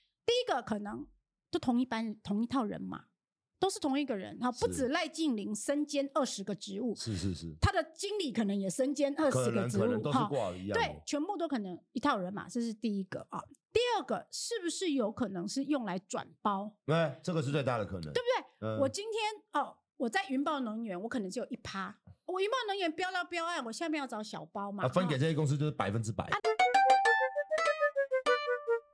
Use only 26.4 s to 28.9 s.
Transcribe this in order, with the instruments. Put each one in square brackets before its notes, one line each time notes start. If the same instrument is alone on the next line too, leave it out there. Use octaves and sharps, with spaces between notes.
[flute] A4 [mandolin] F5
[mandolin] F#5
[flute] B4
[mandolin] G5
[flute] C5
[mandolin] G5
[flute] A#4 [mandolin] A5
[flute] C5
D5
D#5
[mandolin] E5
[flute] D5 [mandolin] D#5
[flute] D5
C#5
C5
[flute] B4 [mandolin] D5
[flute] B4
A#4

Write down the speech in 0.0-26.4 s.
第一个可能都同一班同一套人马。都是同一个人哈，不止赖静玲身兼二十个职务，是是是，他的经理可能也身兼二十个职务，可能都是挂一样，对，全部都可能一套人马，这是第一个啊。第二个是不是有可能是用来转包？对，这个是最大的可能，对不对？嗯、我今天哦，我在云豹能源，我可能只有一趴，我云豹能源标到标案，我下面要找小包嘛，啊、分给这些公司就是百分之百啊。